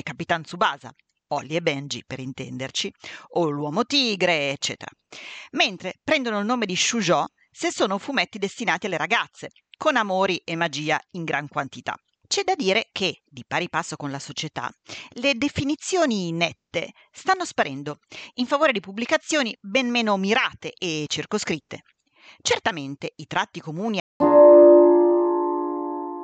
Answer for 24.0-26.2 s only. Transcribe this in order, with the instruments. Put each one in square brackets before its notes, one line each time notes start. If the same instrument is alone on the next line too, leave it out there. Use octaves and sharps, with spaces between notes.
[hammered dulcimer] D4 F4 G#4 A#5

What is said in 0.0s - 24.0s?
Capitan Tsubasa, Ollie e Benji per intenderci, o l'uomo tigre, eccetera. Mentre prendono il nome di shoujo se sono fumetti destinati alle ragazze, con amori e magia in gran quantità. C'è da dire che, di pari passo con la società, le definizioni nette stanno sparendo in favore di pubblicazioni ben meno mirate e circoscritte. Certamente i tratti comuni